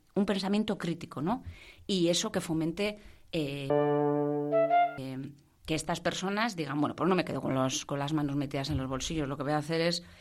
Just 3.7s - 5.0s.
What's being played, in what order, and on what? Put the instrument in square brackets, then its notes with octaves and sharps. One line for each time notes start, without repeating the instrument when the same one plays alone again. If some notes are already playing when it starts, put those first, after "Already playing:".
Already playing: [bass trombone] D3 [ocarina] D5
[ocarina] E5
F5